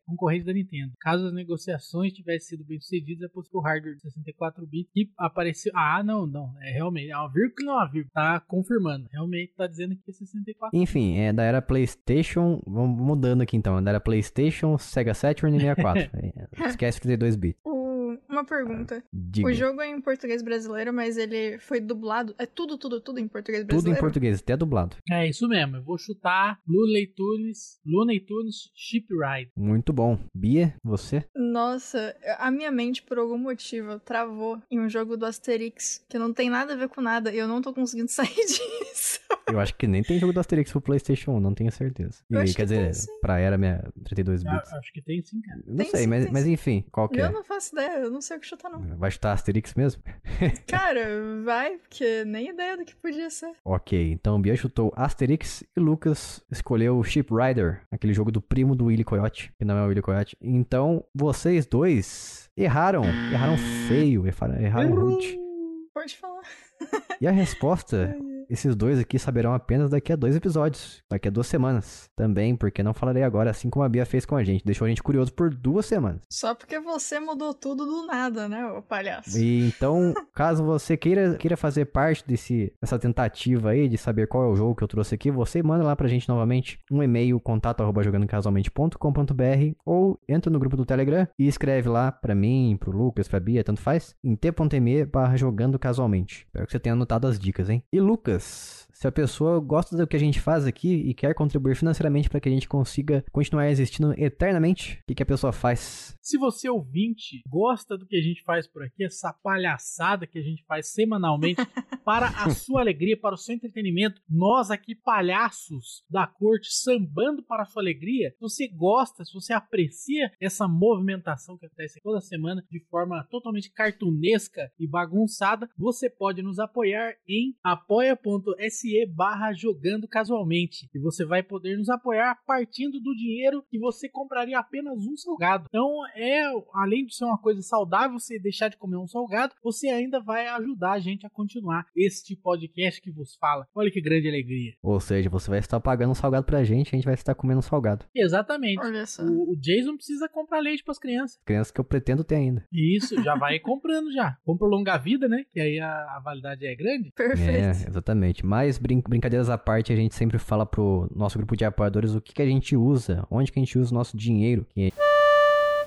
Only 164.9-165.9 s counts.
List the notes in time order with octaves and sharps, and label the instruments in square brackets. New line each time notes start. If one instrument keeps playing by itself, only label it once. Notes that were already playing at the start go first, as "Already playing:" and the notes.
[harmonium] D5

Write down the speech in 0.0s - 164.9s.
concorrente da Nintendo. Caso as negociações tivessem sido bem sucedidas, é possível o hardware de 64 bits que apareceu. Ah, não, não. É realmente. É uma vírgula não é uma vírgula. Tá confirmando. Realmente tá dizendo que é 64. Enfim, é da era PlayStation. Vamos mudando aqui então. Era PlayStation, Sega Saturn e 64. É, Esquece 32 bits. Uma pergunta. Diga. O jogo é em português brasileiro, mas ele foi dublado. É tudo, tudo, tudo em português Tudo em brasileiro? português, até dublado. É isso mesmo. Eu vou chutar Looney Tunes, Looney Tunes Shipride. Muito bom. Bia, você? Nossa, a minha mente, por algum motivo, travou em um jogo do Asterix, que não tem nada a ver com nada, e eu não tô conseguindo sair disso. Eu acho que nem tem jogo do Asterix pro PlayStation 1, não tenho certeza. Eu E, quer que dizer, tem, sim. pra era minha 32 Ah, bits. acho que tem sim, cara. Não Tem sei, sim, mas, mas enfim, qual que Eu é? não faço ideia, eu não sei o que chutar, não. Vai chutar Asterix mesmo? Cara, vai, porque nem ideia do que podia ser. Ok, então Bia chutou Asterix e Lucas escolheu Ship Rider, aquele jogo do primo do Willy Coyote, que não é o Willy Coyote. Então, vocês dois erraram, erraram feio, erraram, erraram rude. Pode falar. E a resposta, esses dois aqui saberão apenas daqui a dois episódios, daqui a duas semanas. Também, porque não falarei agora, assim como a Bia fez com a gente, deixou a gente curioso por duas semanas. Só porque você mudou tudo do nada, né, ô palhaço? E então, caso você queira, queira fazer parte desse, dessa tentativa aí de saber qual é o jogo que eu trouxe aqui, você manda lá pra gente novamente um e-mail, contato arroba jogandocasualmente.com.br ou entra no grupo do Telegram e escreve lá pra mim, pro Lucas, pra Bia, tanto faz, em t.me barra jogando casualmente. Espero que você tenha anotado as dicas, hein? E Lucas, this. Se a pessoa gosta do que a gente faz aqui e quer contribuir financeiramente para que a gente consiga continuar existindo eternamente, o que, que a pessoa faz? Se você ouvinte gosta do que a gente faz por aqui, essa palhaçada que a gente faz semanalmente, para a sua alegria, para o seu entretenimento, nós aqui, palhaços da corte, sambando para a sua alegria, se você gosta, se você aprecia essa movimentação que acontece toda semana de forma totalmente cartunesca e bagunçada, você pode nos apoiar em apoia.se se barra jogando casualmente. E você vai poder nos apoiar partindo do dinheiro que você compraria apenas um salgado. Então, é além de ser uma coisa saudável, você deixar de comer um salgado, você ainda vai ajudar a gente a continuar este podcast que vos fala. Olha que grande alegria. Ou seja, você vai estar pagando um salgado pra gente, a gente vai estar comendo um salgado. Exatamente. Olha só. O, o Jason precisa comprar leite pras crianças. Crianças que eu pretendo ter ainda. Isso, já vai comprando já. Compra longa vida, né? Que aí a, a validade é grande. Perfeito. É, exatamente. Mas brin brincadeiras à parte, a gente sempre fala pro nosso grupo de apoiadores o que, que a gente usa, onde que a gente usa o nosso dinheiro que a